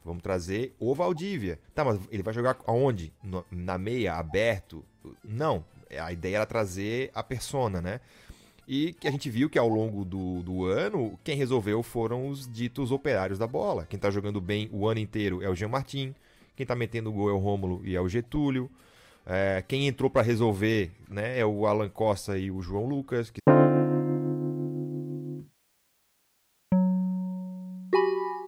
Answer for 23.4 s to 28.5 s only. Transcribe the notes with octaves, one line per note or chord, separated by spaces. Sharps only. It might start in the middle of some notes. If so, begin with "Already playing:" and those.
D3 C4 D#4 F4
F#3
F#4 G4 G#5 B5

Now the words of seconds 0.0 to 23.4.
Vamos trazer o Valdívia. Tá, mas ele vai jogar aonde? Na meia, aberto? Não. A ideia era trazer a persona, né? E que a gente viu que ao longo do, do ano, quem resolveu foram os ditos operários da bola. Quem tá jogando bem o ano inteiro é o Jean Martin. Quem está metendo o gol é o Rômulo e é o Getúlio. É, quem entrou para resolver né, é o Alan Costa e o João Lucas, que